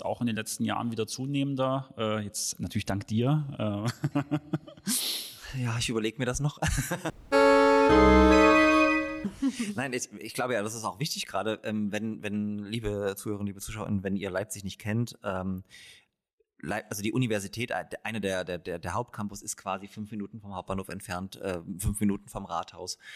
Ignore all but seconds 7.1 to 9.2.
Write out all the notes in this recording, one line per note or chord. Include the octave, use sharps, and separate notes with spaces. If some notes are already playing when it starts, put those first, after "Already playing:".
C#4 A4
C2 D#4 G#4 C6
C#5 B6 D#7